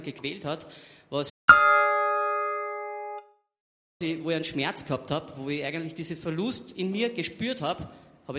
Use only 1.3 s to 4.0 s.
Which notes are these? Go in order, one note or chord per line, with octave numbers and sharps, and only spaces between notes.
G#4 D5 D#6 F6